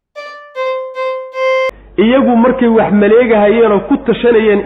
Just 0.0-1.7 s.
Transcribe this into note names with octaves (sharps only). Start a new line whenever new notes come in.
D5
C5
C5
C5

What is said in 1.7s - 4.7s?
iyagu markay wax maleegahayeenoo ku tashanayeen